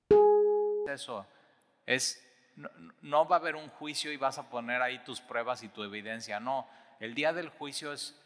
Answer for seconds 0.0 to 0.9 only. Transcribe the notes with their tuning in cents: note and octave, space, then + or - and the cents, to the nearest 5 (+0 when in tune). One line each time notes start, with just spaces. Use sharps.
G#4 +5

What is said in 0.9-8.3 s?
eso, es no, va a haber un juicio y vas a poner ahí tus pruebas y tu evidencia, no. El día del juicio es,